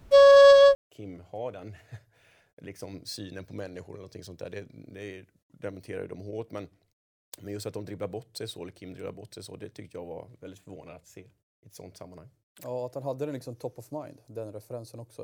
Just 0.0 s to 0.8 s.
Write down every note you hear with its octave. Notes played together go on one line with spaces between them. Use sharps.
C#5